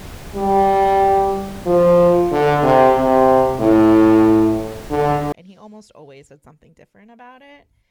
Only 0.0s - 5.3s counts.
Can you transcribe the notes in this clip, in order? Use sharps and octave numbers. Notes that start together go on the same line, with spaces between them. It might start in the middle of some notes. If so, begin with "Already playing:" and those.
G3
F3
D3
C3
C3
A2
D3